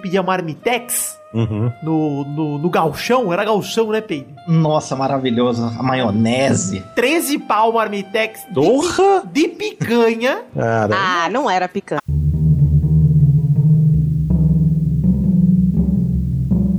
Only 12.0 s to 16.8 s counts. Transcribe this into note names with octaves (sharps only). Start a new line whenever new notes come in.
D#2 D3
D#2
D#3
C#3
D3
D#2
D#2 D#3
C#3
C#3
C#3
C3 D#3
C3
C#2
C#2
C#2 D#3 F3
C#2
C#2
C3
C3 F#3
G3
C3 E3 F#3
C#2
C#2
G#3
C#2 F3 G3
C3
C#2
C3
B2 F3 G3